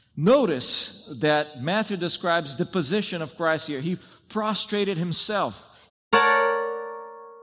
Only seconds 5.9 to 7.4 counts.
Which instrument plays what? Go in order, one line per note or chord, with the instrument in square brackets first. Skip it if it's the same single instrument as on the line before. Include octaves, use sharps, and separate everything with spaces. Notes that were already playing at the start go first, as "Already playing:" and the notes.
[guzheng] A#4 C#5 D5 F#5 A5